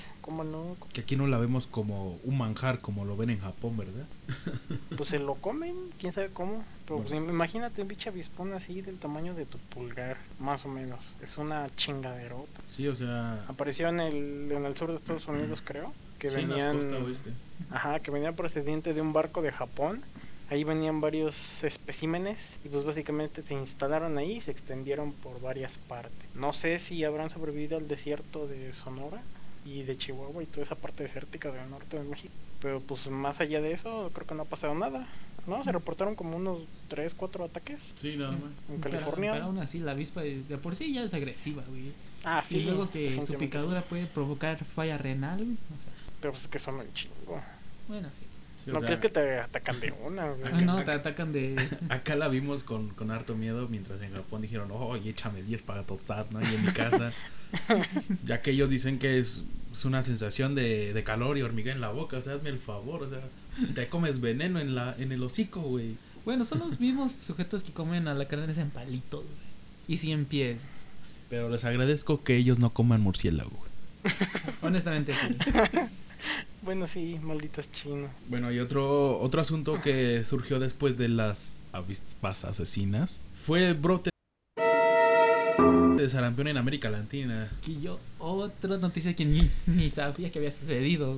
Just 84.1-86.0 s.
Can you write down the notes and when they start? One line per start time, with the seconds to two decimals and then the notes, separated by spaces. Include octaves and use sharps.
84.59 A#4 E5
85.58 F2 G#4 D6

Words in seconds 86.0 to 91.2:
de sarampión en América Latina. Que yo, otra noticia que ni, ni sabía que había sucedido.